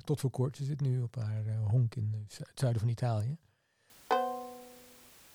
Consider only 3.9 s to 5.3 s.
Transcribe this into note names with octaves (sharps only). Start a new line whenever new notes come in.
B3 C5